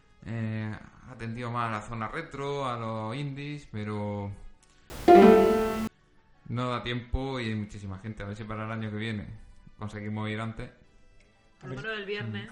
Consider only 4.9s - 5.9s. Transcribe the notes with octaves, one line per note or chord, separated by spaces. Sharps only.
F4
G3
A3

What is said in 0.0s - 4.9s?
eh, atendido más a la zona retro, a los indies, pero